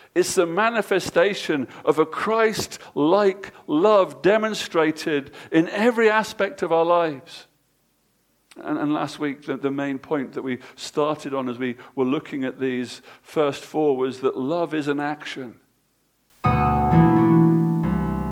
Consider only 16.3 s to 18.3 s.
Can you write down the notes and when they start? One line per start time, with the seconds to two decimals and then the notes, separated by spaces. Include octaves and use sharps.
16.44 D2 B2 A3 F#5 D#6 E6
16.91 E3 A3 A#3 D4 E4
17.16 D4 F#4
17.83 C2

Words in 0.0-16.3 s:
It's the manifestation of a Christ like love demonstrated in every aspect of our lives. And, and last week, the, the, main point that we started on as we were looking at these first four was that love is an action.